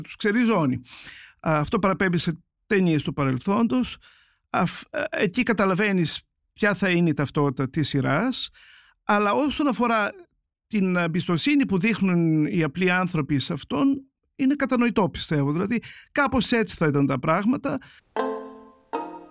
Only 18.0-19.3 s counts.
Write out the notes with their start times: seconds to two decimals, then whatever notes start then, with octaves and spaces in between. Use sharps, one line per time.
18.16 A3 C4
18.93 F3 D#4 A#4